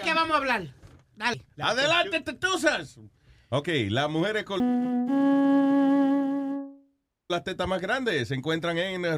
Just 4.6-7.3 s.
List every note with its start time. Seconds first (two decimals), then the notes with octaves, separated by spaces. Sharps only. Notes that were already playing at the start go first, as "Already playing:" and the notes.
Already playing: B3
5.09 C#4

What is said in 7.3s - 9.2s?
las tetas más grandes se encuentran en